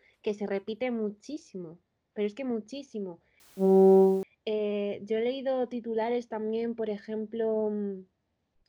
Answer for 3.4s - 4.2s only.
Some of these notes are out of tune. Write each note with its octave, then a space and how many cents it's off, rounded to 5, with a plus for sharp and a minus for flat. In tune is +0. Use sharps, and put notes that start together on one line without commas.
G3 -40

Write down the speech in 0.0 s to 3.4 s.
que se repite muchísimo, pero es que muchísimo.